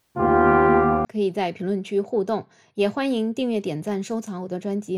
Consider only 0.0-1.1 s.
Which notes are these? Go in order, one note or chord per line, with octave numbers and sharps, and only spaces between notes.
D#2 B3 F4 G4